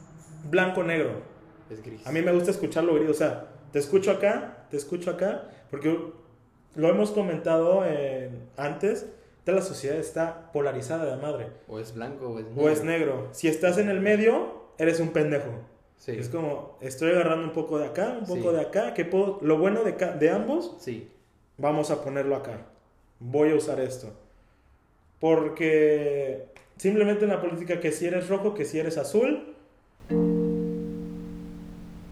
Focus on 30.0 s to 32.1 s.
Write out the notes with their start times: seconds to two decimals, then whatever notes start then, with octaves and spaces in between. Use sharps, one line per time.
30.09 F3 A3 D4 A#4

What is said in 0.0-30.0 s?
blanco-negro. Es gris. A mí me gusta escucharlo gris, o sea, te escucho acá, te escucho acá, porque lo hemos comentado en- antes, toda la sociedad está polarizada de madre. O es blanco o es O es negro. Si estás en el medio, eres un pendejo. Sí. Es como, estoy agarrando un poco de acá, un poco Sí. de acá, que puedo, lo bueno de, de ambos, Sí. vamos a ponerlo acá. Voy a usar esto. Porque simplemente en la política que si eres rojo, que si eres azul,